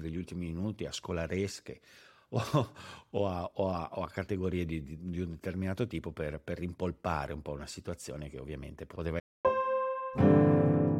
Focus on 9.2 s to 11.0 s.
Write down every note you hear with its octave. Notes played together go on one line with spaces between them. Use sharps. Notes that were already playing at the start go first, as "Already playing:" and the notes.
C5
G2 A#2 D3 E3 G3 C4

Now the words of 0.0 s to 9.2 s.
degli ultimi minuti a scolaresche o, o, a, o, a, o a, categorie di, di, un determinato tipo per, per rimpolpare un po' una situazione che ovviamente poteva